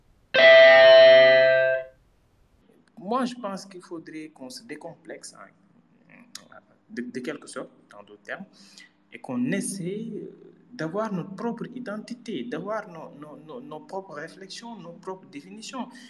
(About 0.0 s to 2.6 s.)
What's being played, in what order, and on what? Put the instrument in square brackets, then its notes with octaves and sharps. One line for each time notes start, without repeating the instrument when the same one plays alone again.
[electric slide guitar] C5 E5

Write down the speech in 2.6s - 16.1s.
Moi, je pense qu'il faudrait qu'on se décomplexe, hein, de, quelque sorte, dans d'autres termes, et qu'on essaie d'avoir notre propre identité, d'avoir nos, nos, propres réflexions, nos propres définitions,